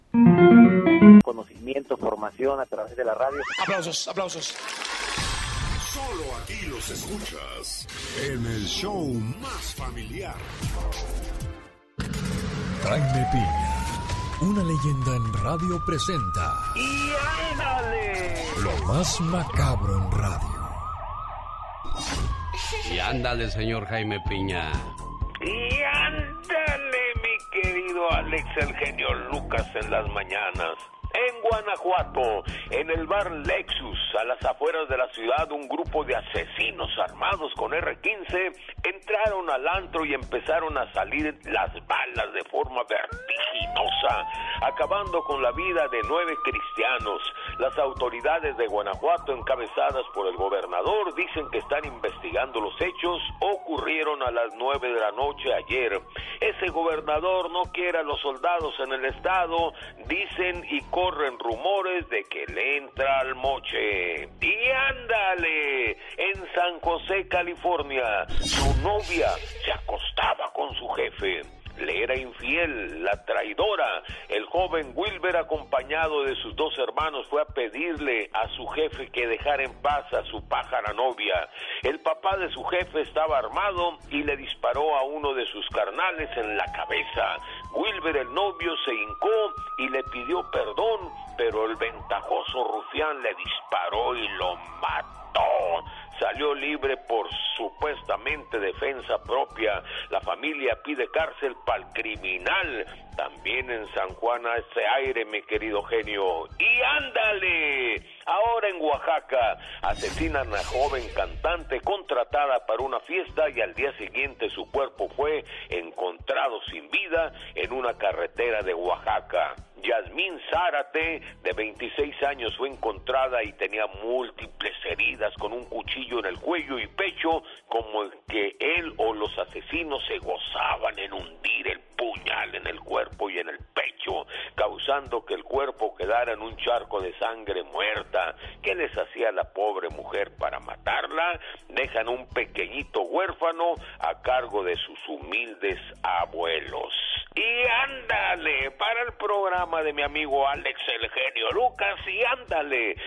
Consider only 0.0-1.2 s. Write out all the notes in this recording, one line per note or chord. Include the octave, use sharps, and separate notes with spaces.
A#3
F3
F4
A#3
F#3
E4
G#3